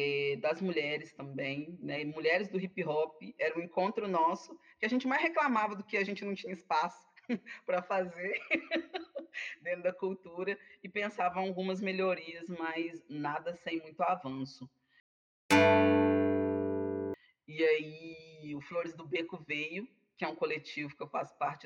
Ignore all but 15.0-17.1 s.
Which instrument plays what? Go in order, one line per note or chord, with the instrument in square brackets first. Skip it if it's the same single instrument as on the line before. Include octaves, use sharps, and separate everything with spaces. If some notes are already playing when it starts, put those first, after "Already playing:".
[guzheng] G2 A3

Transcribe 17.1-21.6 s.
E aí o Flores do Beco veio, que é um coletivo que eu faço parte